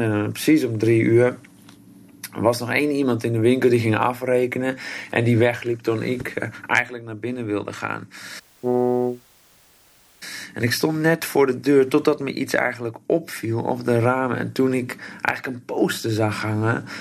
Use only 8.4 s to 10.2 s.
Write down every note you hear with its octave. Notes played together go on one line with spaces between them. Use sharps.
B2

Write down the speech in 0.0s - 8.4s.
En precies om drie uur er was nog één iemand in de winkel die ging afrekenen. En die wegliep toen ik eh, eigenlijk naar binnen wilde gaan.